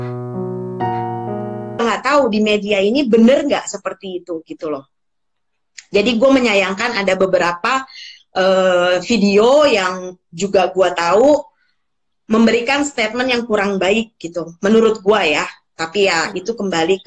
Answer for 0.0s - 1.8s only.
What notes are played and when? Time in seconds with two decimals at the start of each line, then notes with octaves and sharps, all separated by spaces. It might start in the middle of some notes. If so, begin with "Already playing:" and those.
Already playing: B2
0.34 F#3
0.80 A#2 F#5 A#5
1.27 G#3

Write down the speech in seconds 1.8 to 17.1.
nggak tahu di media ini bener nggak seperti itu gitu loh. Jadi gue menyayangkan ada beberapa uh, video yang juga gue tahu memberikan statement yang kurang baik gitu menurut gue ya tapi ya itu kembali